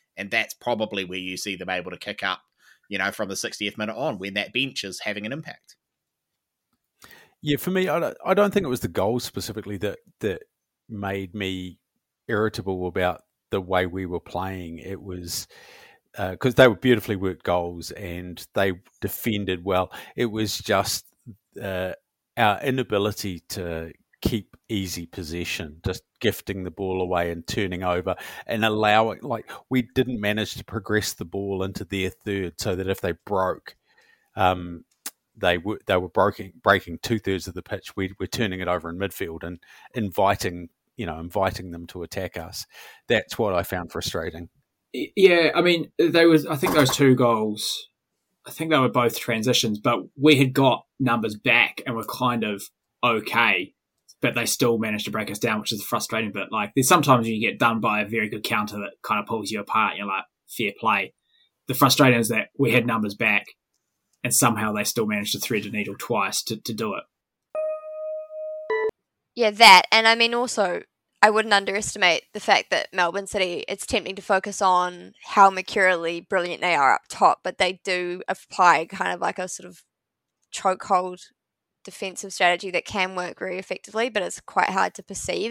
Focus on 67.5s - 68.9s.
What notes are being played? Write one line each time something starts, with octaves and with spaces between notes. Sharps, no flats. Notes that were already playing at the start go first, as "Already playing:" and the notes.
D#5
A4 B5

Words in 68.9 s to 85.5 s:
Yeah, that. And I mean, also, I wouldn't underestimate the fact that Melbourne City, it's tempting to focus on how mercurially brilliant they are up top, but they do apply kind of like a sort of chokehold defensive strategy that can work very effectively, but it's quite hard to perceive.